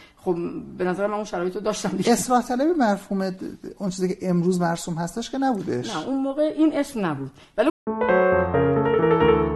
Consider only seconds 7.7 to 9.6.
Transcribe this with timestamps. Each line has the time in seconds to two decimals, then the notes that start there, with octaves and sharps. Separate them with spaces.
7.87 A3
8.01 B4
8.09 F#3 C5
8.32 F2
8.54 C#3 A#4
8.76 A3 A4
8.85 A#4
8.94 A4
8.99 E3 A#4
9.11 A4
9.20 D2 A#4
9.28 A4